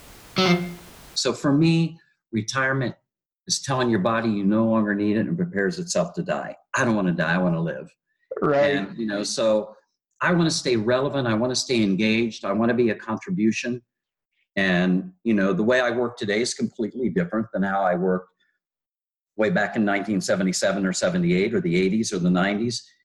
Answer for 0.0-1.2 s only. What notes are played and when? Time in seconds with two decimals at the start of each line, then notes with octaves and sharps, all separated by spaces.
0.38 F#3
0.46 F3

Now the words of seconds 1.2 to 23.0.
So for me, retirement is telling your body you no longer need it and prepares itself to die. I don't want to die, I want to live. Right. And, you know, so I want to stay relevant, I want to stay engaged, I want to be a contribution. And, you know, the way I work today is completely different than how I worked way back in 1977 or 78 or the 80s or the 90s.